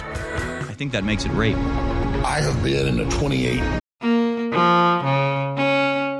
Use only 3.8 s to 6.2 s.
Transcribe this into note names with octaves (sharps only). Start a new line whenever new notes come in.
A#3
F3
C#3
C#4